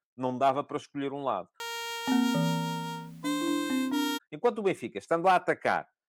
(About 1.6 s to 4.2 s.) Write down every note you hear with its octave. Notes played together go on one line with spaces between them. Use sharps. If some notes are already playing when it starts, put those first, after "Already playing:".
Already playing: A#4
C4
A#3
E3
D4 C5
E4
D4
C4
D4 A#4